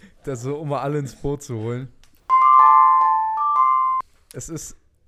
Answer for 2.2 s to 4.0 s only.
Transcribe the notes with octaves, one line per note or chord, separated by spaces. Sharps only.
C6
D6
C6
A5
C6
A5
D6
C6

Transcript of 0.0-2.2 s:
das so, um mal alle ins Boot zu holen.